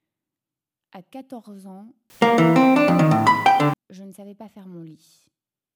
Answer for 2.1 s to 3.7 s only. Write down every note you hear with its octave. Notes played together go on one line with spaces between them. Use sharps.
A#3
E3
C4
D4
F2
D#3
A2
B5
G5
D3